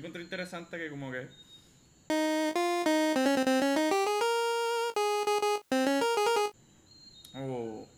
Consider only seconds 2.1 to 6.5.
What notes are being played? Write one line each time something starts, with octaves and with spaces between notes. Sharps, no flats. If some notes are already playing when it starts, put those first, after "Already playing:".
Already playing: D#4
F4
D#4
C4
C#4
C4
C4
C#4
D#4
G4
G#4
A#4
G#4
G#4
G#4
C4
C#4
A#4
G#4
A#4
G#4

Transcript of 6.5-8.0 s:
O